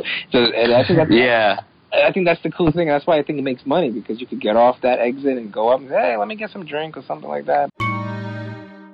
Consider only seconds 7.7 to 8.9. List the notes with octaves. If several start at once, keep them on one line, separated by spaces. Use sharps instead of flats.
A2 G3 D#4 C#6 C#7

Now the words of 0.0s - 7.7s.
so, and I think that's, Yeah I think that's the cool thing. That's why I think it makes money because you could get off that exit and go up and say, hey, let me get some drink or something like that.